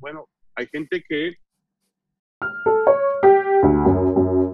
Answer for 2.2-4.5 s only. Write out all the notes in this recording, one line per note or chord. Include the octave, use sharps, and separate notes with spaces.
F6
A4
C#5
G4
D2
F#2
F#2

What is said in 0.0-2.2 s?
Bueno, hay gente que,